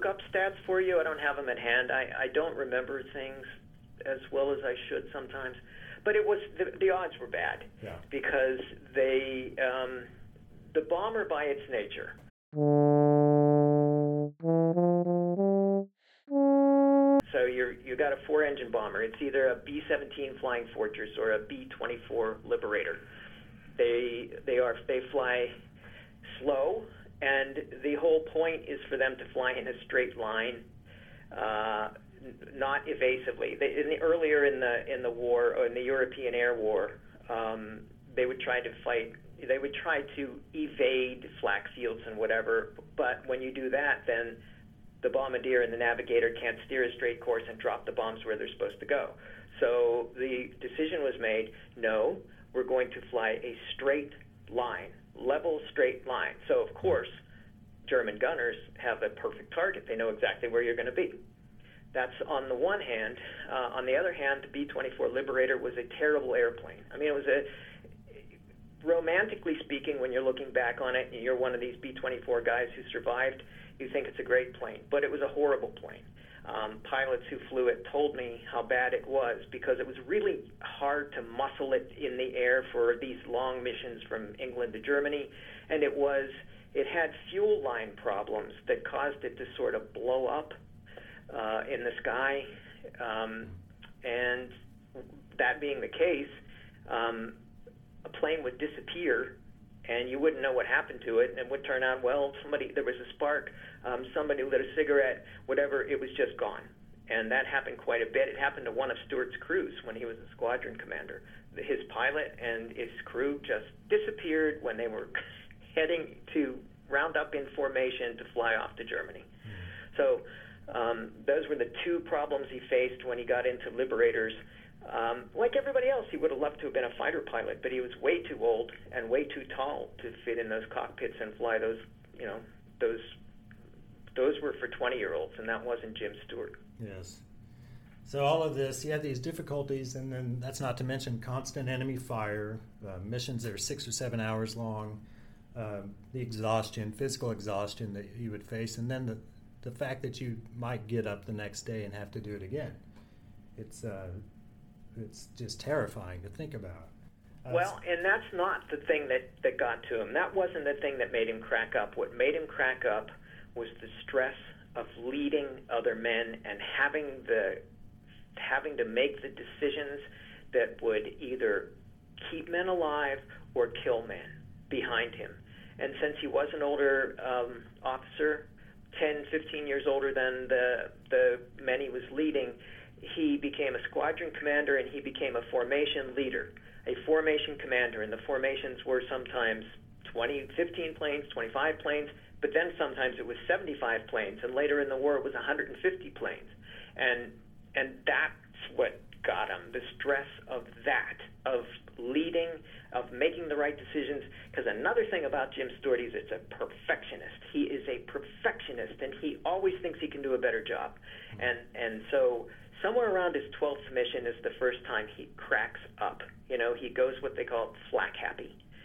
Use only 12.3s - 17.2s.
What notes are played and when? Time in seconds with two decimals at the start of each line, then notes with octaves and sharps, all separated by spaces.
12.55 D3
14.42 E3
14.74 F3
15.05 F3
15.37 G3
16.30 C#4